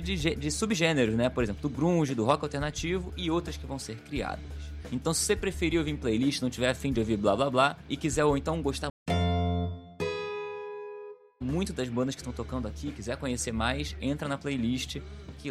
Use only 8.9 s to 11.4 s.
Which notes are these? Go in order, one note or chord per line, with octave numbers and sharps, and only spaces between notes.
F2 F5
G#4 B4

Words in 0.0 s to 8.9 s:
de, de subgêneros, né? Por exemplo, do grunge, do rock alternativo e outras que vão ser criadas. Então, se você preferir ouvir em playlist, não tiver afim de ouvir blá blá blá, e quiser ou então gostar